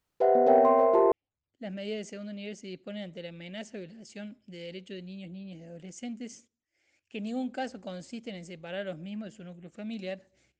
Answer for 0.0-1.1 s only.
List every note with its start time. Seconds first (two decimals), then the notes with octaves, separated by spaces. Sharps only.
0.20 G4 B4 C5 D#5 E5 F#5
0.35 B3
0.46 C4 A#4 C#5 E5 G5
0.65 C6
0.78 A#4 C5 E5
0.93 F4 G4 A#4 A5 C6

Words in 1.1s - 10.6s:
Las medidas de segundo nivel se disponen ante la amenaza o violación de derechos de niños, niñas y adolescentes, que en ningún caso consisten en separar a los mismos de su núcleo familiar,